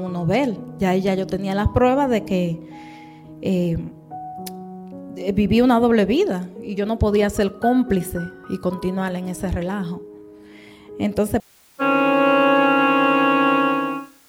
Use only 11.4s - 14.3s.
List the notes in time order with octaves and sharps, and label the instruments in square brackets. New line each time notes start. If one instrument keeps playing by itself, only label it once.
[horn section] D#3 E3 C4 C#4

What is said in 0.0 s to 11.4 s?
uno ver. Ya, ya yo tenía las pruebas de que eh, viví una doble vida y yo no podía ser cómplice y continuar en ese relajo. Entonces,